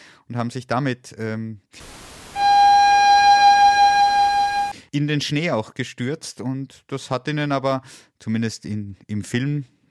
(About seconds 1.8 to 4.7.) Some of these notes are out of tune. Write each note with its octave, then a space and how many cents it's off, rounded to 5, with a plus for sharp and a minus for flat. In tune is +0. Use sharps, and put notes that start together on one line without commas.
G#5 -45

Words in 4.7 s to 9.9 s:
in den Schnee auch gestürzt und das hat ihnen aber zumindest in, im Film